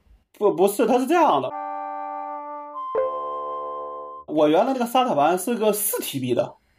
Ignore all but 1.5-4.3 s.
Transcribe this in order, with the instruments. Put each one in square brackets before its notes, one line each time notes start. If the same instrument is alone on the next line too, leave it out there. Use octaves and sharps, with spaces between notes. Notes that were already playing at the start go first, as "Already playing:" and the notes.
[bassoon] D4 [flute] G5
[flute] C6
[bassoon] D2 [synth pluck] A4 C5